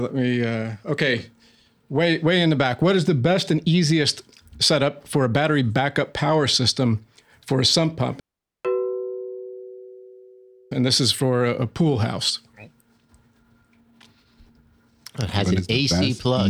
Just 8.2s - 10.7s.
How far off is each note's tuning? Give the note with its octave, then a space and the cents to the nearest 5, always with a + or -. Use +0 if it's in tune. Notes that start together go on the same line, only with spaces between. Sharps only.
F#4 +35 B4 +0